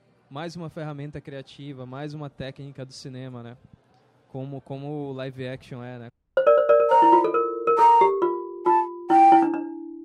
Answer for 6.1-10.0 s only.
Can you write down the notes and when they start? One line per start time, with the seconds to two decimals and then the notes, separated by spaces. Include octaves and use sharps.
6.37 C5
6.47 A#4 D5
6.58 C5
6.69 A#4 D5
6.80 A#4
6.90 C5 A#5
7.02 E4
7.12 F4
7.24 A4
7.34 A#4
7.67 A#4
7.78 A4 A#5
8.01 G4
8.22 F4
8.66 F4 A5
9.10 E4 G5
9.32 E4
9.42 D4
9.54 D4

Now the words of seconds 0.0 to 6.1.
mais uma ferramenta criativa, mais uma técnica do cinema, né? Como como live action é, né?